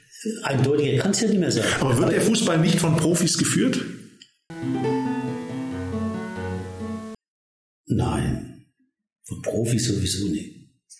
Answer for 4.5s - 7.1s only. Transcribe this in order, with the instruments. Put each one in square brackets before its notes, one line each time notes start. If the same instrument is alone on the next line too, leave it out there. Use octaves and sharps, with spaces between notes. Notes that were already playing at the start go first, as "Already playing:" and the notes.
Already playing: [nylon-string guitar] E3
C3
G4
C3 A4
B3
E3
C3
F#2
A3
F#3
F#2
F#2
A3